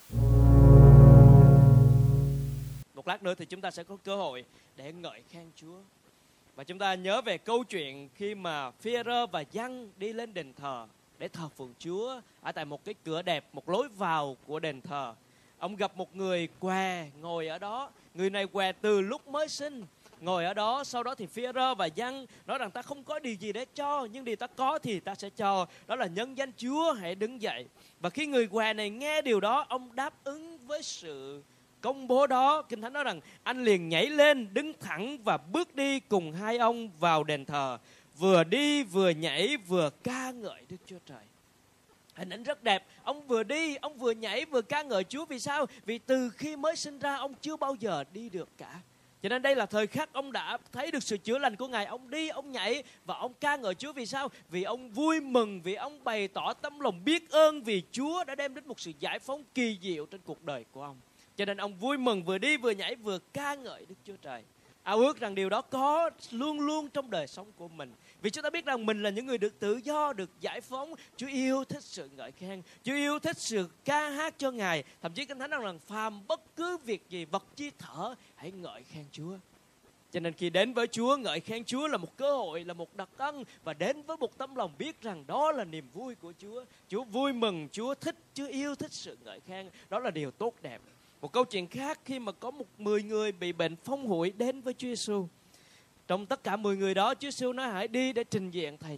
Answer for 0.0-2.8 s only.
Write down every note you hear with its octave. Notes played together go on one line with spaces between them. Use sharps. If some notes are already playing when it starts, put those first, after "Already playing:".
A#1 A#2 C#3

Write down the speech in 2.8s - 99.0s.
Một lát nữa thì chúng ta sẽ có cơ hội để ngợi khen Chúa. Và chúng ta nhớ về câu chuyện khi mà Phi-rơ và Giăng đi lên đền thờ để thờ phượng Chúa ở tại một cái cửa đẹp, một lối vào của đền thờ. Ông gặp một người què ngồi ở đó. Người này què từ lúc mới sinh ngồi ở đó, sau đó thì phía rơ và dân nói rằng ta không có điều gì để cho, nhưng điều ta có thì ta sẽ cho. Đó là nhân danh chúa, hãy đứng dậy. Và khi người què này nghe điều đó, ông đáp ứng với sự công bố đó. Kinh thánh nói rằng, anh liền nhảy lên, đứng thẳng và bước đi cùng hai ông vào đền thờ. Vừa đi, vừa nhảy, vừa ca ngợi đức chúa trời. Hình ảnh rất đẹp. Ông vừa đi, ông vừa nhảy, vừa ca ngợi chúa. Vì sao? Vì từ khi mới sinh ra, ông chưa bao giờ đi được cả cho nên đây là thời khắc ông đã thấy được sự chữa lành của Ngài. Ông đi, ông nhảy và ông ca ngợi Chúa vì sao? Vì ông vui mừng, vì ông bày tỏ tấm lòng biết ơn vì Chúa đã đem đến một sự giải phóng kỳ diệu trên cuộc đời của ông. Cho nên ông vui mừng vừa đi vừa nhảy vừa ca ngợi Đức Chúa Trời ao ước rằng điều đó có luôn luôn trong đời sống của mình vì chúng ta biết rằng mình là những người được tự do được giải phóng chúa yêu thích sự ngợi khen chúa yêu thích sự ca hát cho ngài thậm chí kinh thánh nói rằng phàm bất cứ việc gì vật chi thở hãy ngợi khen chúa cho nên khi đến với Chúa, ngợi khen Chúa là một cơ hội, là một đặc ân và đến với một tấm lòng biết rằng đó là niềm vui của Chúa. Chúa vui mừng, Chúa thích, Chúa yêu thích sự ngợi khen. Đó là điều tốt đẹp. Một câu chuyện khác khi mà có một mười người bị bệnh phong hụi đến với Chúa Giêsu. Trong tất cả 10 người đó, Chúa Giêsu nói hãy đi để trình diện thầy